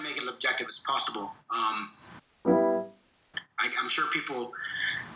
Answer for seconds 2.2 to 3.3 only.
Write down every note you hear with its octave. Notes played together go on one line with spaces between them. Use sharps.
G3 B3 E4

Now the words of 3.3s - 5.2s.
I, I'm sure people